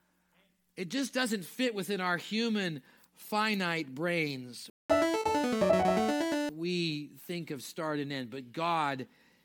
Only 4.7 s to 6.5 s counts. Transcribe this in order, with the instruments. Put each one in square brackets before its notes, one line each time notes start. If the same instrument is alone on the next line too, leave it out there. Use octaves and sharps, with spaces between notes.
[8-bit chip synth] D4 [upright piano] E5
[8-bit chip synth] E4
A4
[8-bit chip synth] A4 [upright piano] A5
[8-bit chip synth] D4
B3
A3
[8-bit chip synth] F#3 [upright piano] D5
[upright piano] E5
[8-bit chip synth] F#3
[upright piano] F#5
[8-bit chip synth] F#3 [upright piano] E5
[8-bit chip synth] A3 [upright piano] F#5
[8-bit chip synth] D4
E4
D4